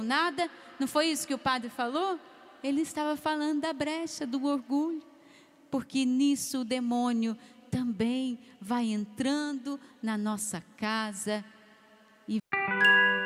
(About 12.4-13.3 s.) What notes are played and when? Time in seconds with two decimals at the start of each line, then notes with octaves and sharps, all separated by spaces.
12.53 G4
12.68 G3 B4
12.81 G#6 F7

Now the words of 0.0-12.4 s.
nada. Não foi isso que o padre falou? Ele estava falando da brecha, do orgulho, porque nisso o demônio também vai entrando na nossa casa e